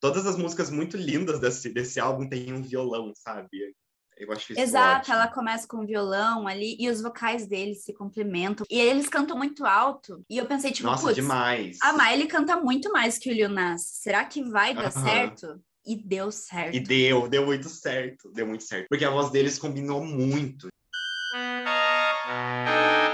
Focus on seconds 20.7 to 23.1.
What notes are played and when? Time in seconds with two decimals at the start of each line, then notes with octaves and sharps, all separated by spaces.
20.93 F#6 G6
21.33 B3
21.65 C#5 D#5 F5 A5 A#5 C#6
22.26 B2
22.65 D4 D#4 A4 D#5 G5 G#5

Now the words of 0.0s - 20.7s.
Todas as músicas muito lindas desse, desse álbum têm um violão, sabe? Eu acho isso Exato, ótimo. ela começa com o violão ali e os vocais deles se complementam. E eles cantam muito alto. E eu pensei, tipo, Nossa, demais. A Miley canta muito mais que o Lil Nas. Será que vai dar uh -huh. certo? E deu certo. E deu, deu muito certo, deu muito certo. Porque a voz deles combinou muito